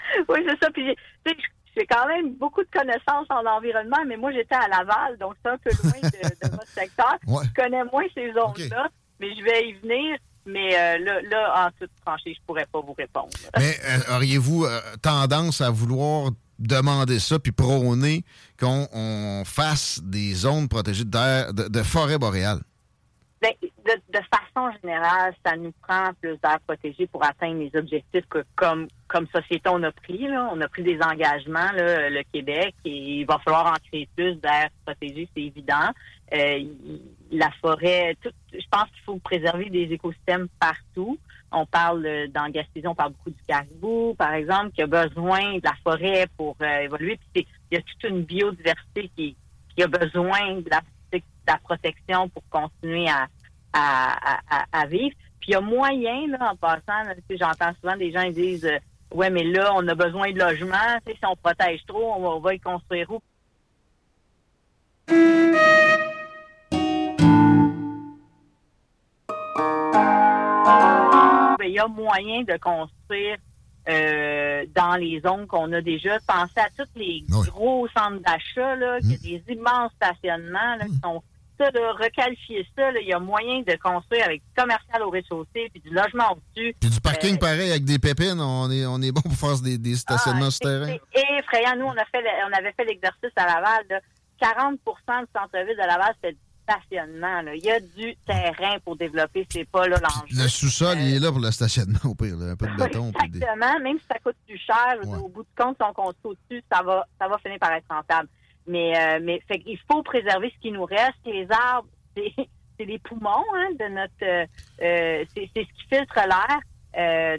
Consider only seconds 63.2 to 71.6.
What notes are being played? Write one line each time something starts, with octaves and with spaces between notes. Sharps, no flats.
E4
D#5
D#4 F#4
A2 E3 D4
D#5
D#3 D6
G#3 C4 D#4
G#3 A#3 C5 C6
F#3 C4
C4 C#4 F#4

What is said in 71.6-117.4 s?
Bien, il y a moyen de construire euh, dans les zones qu'on a déjà. Pensez à tous les gros centres d'achat, là, y a mm. des immenses stationnements là, qui mm. sont ça, de requalifier ça, il y a moyen de construire avec du commercial au rez-de-chaussée puis du logement au-dessus. Puis du parking euh, pareil avec des pépines, on est, on est bon pour faire des, des stationnements ah, terrain. Et effrayant, nous, on, a fait, on avait fait l'exercice à Laval. Là. 40 du centre-ville de Laval, c'était stationnement. Il y a du terrain pour développer, c'est pas là l'enjeu. Le sous-sol, il est là pour le stationnement, au pire, un peu de béton. Exactement, même si ça coûte plus cher, au bout du compte, si on construit au-dessus, ça va, ça va finir par être rentable. Mais, euh, mais fait il faut préserver ce qui nous reste. Les arbres, c'est, les poumons hein, de notre... Euh, euh, c'est, ce qui filtre l'air.